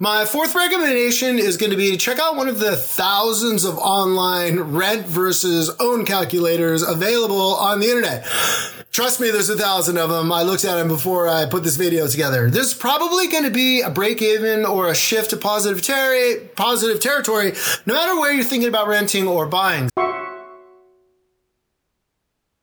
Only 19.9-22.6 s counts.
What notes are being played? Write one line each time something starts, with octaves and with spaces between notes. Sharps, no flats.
F#4 E5 C6 C#6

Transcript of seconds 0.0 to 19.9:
My fourth recommendation recommendation is going to be to check out one of the thousands of online rent versus own calculators available on the internet. Trust me, there's a thousand of them. I looked at them before I put this video together. There's probably going to be a break even or a shift to positive, ter- positive territory, no matter where you're thinking about renting or buying.